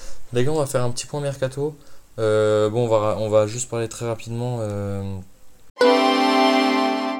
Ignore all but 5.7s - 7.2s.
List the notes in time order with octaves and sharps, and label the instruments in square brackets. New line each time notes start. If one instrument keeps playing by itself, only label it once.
[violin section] A3 G4 C6 [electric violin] C4 D4 [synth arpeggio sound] B4